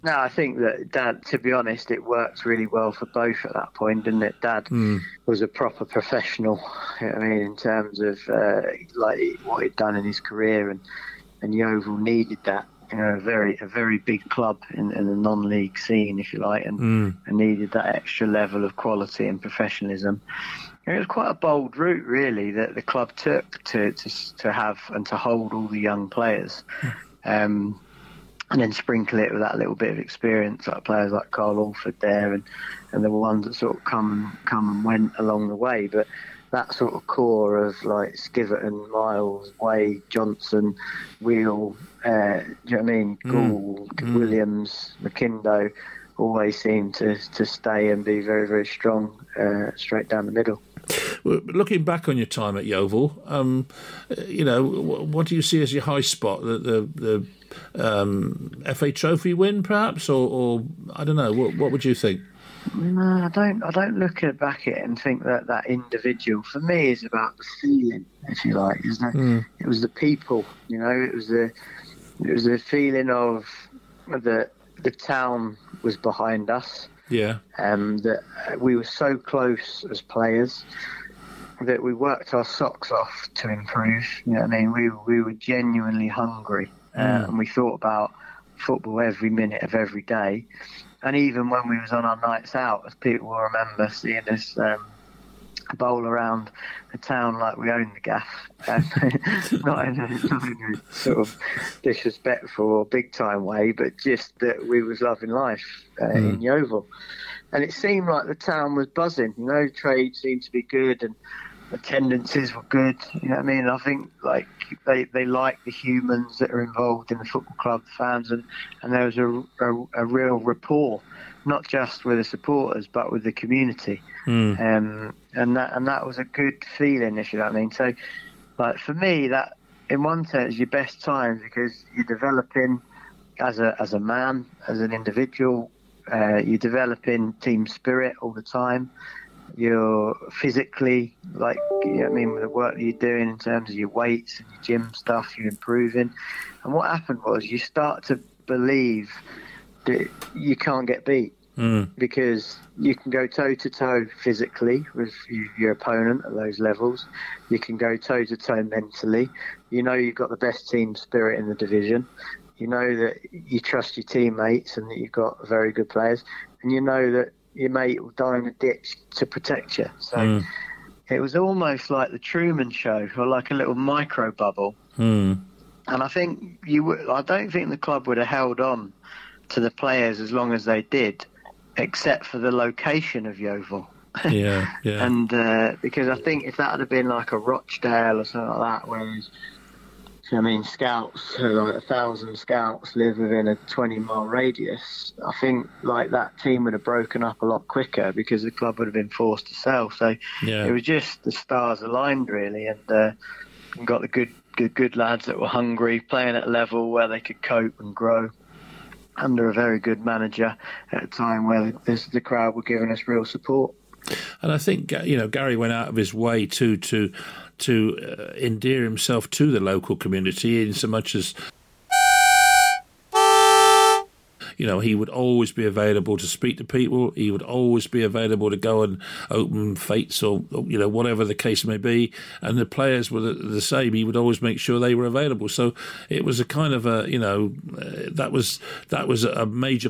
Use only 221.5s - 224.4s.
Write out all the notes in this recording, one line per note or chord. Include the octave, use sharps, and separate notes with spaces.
F#5 G5
G4 A4